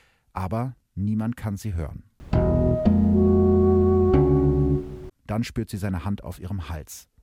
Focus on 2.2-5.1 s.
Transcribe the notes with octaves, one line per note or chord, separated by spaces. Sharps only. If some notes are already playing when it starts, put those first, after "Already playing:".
E1 C2 B2 D#5
F2 G#3 A#3
F#4
C#2 D3 C#4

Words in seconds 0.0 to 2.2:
Aber niemand kann sie hören.